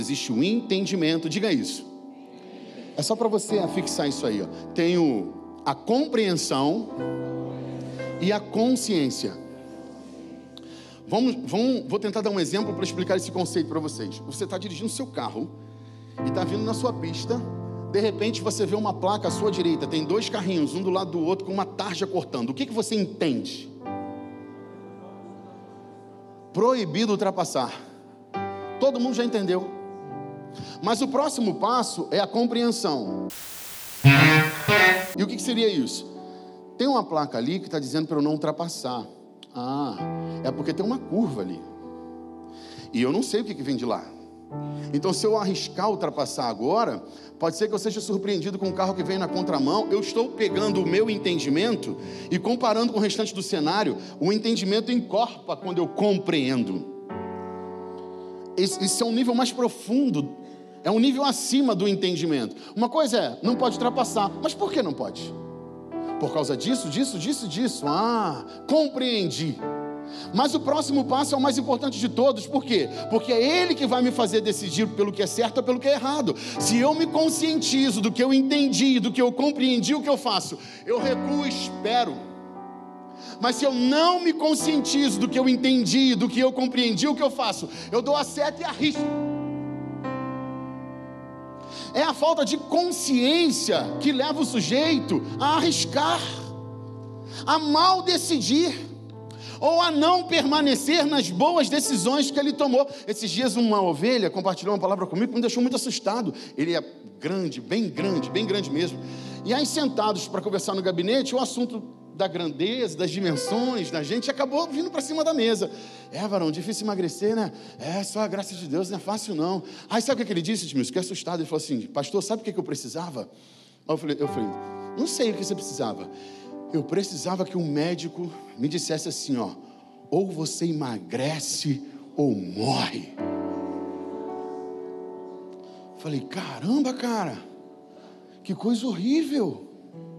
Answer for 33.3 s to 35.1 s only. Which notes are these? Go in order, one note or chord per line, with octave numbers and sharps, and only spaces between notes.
C#3
D#3
G#3
F#3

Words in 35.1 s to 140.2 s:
E o que, que seria isso? Tem uma placa ali que está dizendo para eu não ultrapassar. Ah, é porque tem uma curva ali. E eu não sei o que, vem de lá. Então, se eu arriscar ultrapassar agora, pode ser que eu seja surpreendido com um carro que vem na contramão. Eu estou pegando o meu entendimento e comparando com o restante do cenário, o entendimento encorpa quando eu compreendo. Esse é um nível mais profundo, é um nível acima do entendimento. Uma coisa é, não pode ultrapassar, mas por que não pode? Por causa disso, disso, disso, disso. Ah, compreendi. Mas o próximo passo é o mais importante de todos, por quê? Porque é Ele que vai me fazer decidir pelo que é certo ou pelo que é errado. Se eu me conscientizo do que eu entendi, do que eu compreendi, o que eu faço? Eu recuo e espero. Mas se eu não me conscientizo do que eu entendi, do que eu compreendi, o que eu faço? Eu dou a seta e arrisco. É a falta de consciência que leva o sujeito a arriscar, a mal decidir ou a não permanecer nas boas decisões que ele tomou. Esses dias, uma ovelha compartilhou uma palavra comigo que me deixou muito assustado. Ele é grande, bem grande, bem grande mesmo. E aí, sentados para conversar no gabinete, o assunto da grandeza, das dimensões da gente, acabou vindo para cima da mesa. É, varão, difícil emagrecer, né? É, só a graça de Deus, não é fácil não. Aí sabe o que ele disse, Edmilson? Fiquei assustado. Ele falou assim, pastor, sabe o que eu precisava? Eu falei, eu falei, não sei o que você precisava. Eu precisava que um médico me dissesse assim, ó, ou você emagrece ou morre. Falei, caramba, cara, que coisa horrível.